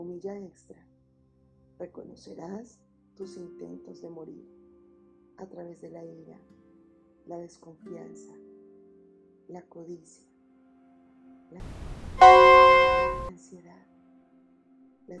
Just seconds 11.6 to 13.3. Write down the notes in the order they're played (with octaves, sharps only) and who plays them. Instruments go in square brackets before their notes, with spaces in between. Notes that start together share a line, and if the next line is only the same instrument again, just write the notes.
[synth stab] F#4 B5 [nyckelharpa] C5 [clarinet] C6